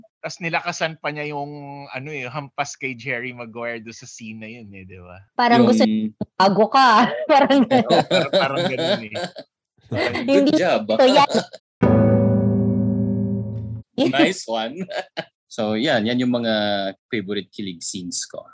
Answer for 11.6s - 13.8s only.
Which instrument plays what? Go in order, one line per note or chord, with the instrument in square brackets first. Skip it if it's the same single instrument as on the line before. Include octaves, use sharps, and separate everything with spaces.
[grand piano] E1 C#5 [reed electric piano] A2 [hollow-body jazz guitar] G3 B3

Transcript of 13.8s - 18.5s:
nice one. so, yan. Yan yung mga favorite kilig scenes ko.